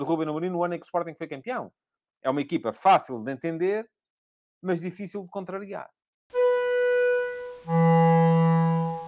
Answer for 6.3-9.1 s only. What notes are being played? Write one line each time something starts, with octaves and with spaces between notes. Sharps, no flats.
B4
E3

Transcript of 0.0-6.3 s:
do Ruben Amorim no ano em que o Sporting foi campeão. É uma equipa fácil de entender, mas difícil de contrariar